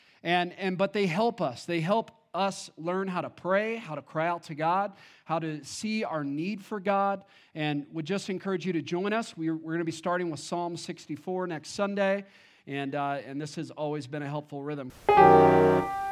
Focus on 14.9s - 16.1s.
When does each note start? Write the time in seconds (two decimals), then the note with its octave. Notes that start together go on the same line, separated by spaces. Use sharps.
15.09 G#4
15.17 F#2 D#3 F#3 G4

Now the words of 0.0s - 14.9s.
And, and, but they help us. They help us learn how to pray, how to cry out to God, how to see our need for God, and would just encourage you to join us. We're, we're going to be starting with Psalm 64 next Sunday, and, uh, and this has always been a helpful rhythm.